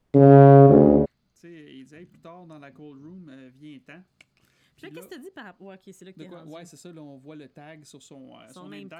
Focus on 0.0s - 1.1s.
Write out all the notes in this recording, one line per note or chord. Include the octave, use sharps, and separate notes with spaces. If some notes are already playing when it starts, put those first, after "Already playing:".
C#3
D2